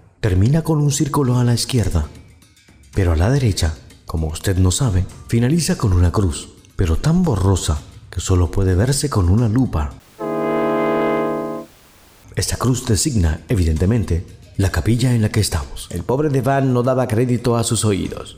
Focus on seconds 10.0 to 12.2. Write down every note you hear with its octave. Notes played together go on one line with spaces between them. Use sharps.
D#3 A#3 D4 E4 G#4 C5